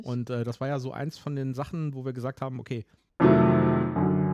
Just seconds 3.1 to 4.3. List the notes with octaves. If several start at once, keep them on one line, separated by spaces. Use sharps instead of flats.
F2 C3 D#3 F#3 A3
F#2 D3 F#3